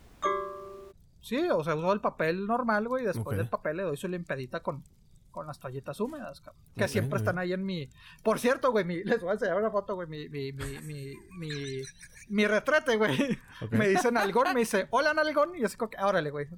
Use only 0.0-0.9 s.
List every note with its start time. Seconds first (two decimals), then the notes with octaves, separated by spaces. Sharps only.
0.22 F#4 G4 D5 D6 E6